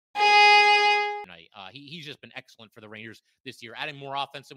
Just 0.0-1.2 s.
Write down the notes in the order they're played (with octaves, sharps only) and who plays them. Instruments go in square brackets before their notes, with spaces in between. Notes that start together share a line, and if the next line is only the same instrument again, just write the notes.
[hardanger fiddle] G#4